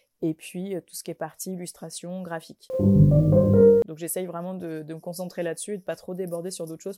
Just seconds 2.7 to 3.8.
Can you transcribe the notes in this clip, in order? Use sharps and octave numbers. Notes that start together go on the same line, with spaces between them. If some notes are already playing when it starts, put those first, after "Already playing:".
Already playing: C5
G2
G1
D#3 D5
G2
C5
G2
A#4